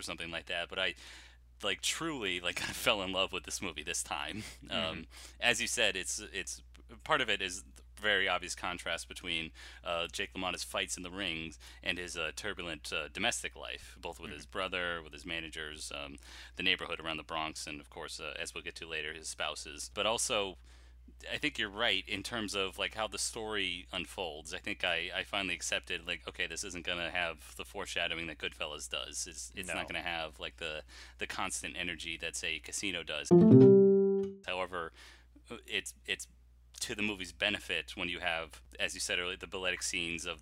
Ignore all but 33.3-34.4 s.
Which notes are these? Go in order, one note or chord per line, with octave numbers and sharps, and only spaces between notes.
F3
A3
C3
G3